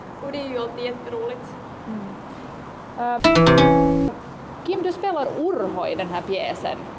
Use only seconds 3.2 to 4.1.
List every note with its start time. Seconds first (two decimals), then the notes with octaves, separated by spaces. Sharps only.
3.24 E4
3.35 E3
3.46 C3
3.58 C#4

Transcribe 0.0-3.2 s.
och det är ju alltid jätteroligt. Mm.